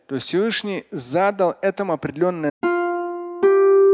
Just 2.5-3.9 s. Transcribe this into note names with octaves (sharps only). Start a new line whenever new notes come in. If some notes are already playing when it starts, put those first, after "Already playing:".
F4
G4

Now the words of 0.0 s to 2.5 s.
То есть Всевышний задал этому определенное